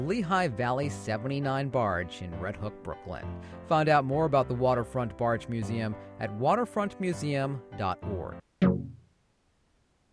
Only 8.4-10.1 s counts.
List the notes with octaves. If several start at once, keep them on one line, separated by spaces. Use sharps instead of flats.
F2 A#2 C#3 F#3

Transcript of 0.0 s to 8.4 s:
Lehigh Valley 79 Barge in Red Hook, Brooklyn. Find out more about the Waterfront Barge Museum at waterfrontmuseum.org.